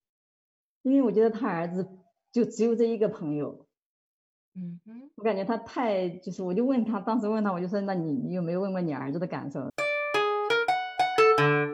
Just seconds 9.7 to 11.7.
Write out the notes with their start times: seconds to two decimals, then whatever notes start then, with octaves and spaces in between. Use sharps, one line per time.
9.78 D5
10.14 G#4
10.50 A#4
10.68 F#5
10.99 F#5
11.18 A4
11.38 D3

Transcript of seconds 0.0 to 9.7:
因为我觉得他儿子就只有这一个朋友。嗯哼，我感觉他太就是，我就问他，当时问他，我就说，那你你有没有问过你儿子的感受？